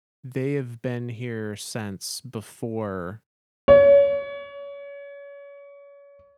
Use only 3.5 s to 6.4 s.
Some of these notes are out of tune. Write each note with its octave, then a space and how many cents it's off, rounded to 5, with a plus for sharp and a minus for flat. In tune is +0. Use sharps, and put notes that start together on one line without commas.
C#5 +30